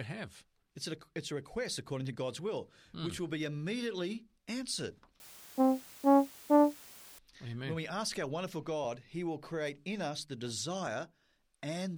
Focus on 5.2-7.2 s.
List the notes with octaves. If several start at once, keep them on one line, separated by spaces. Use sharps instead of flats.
C4
C#4
D4